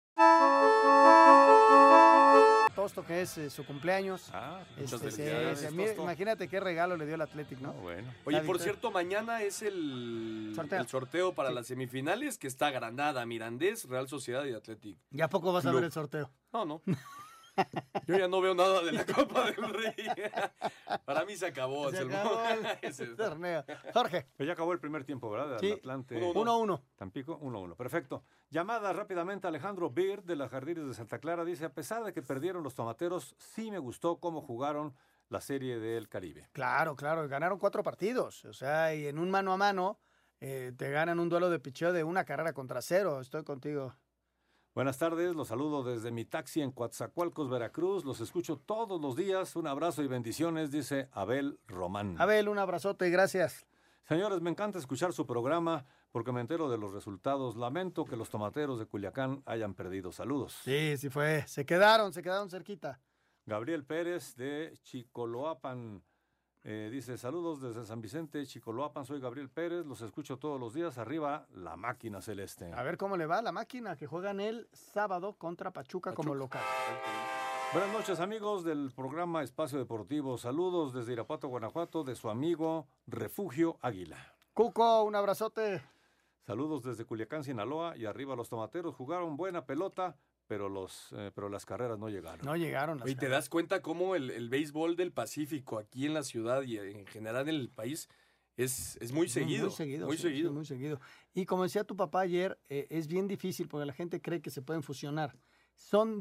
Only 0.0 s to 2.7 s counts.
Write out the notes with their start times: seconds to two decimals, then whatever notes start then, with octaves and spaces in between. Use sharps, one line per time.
0.19 E4 A5
0.40 C#4
0.62 A4
0.83 C#4
1.04 E4
1.26 C#4
1.48 A4
1.70 C#4
1.90 E4
2.12 C#4
2.34 A4